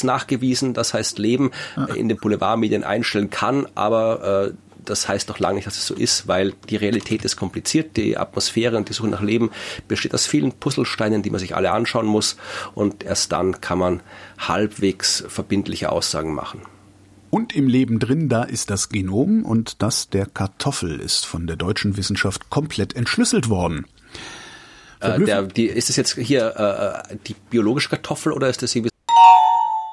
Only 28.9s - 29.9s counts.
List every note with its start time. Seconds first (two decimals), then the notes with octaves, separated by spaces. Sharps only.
29.09 A#5
29.16 F#5
29.24 A5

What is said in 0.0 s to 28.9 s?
nachgewiesen, das heißt Leben, in den Boulevardmedien einstellen kann, aber das heißt doch lange nicht, dass es so ist, weil die Realität ist kompliziert. Die Atmosphäre und die Suche nach Leben besteht aus vielen Puzzlesteinen, die man sich alle anschauen muss. Und erst dann kann man halbwegs verbindliche Aussagen machen. Und im Leben drin, da ist das Genom und das der Kartoffel ist von der deutschen Wissenschaft komplett entschlüsselt worden. Äh, der, die, ist das jetzt hier äh, die biologische Kartoffel oder ist das irgendwie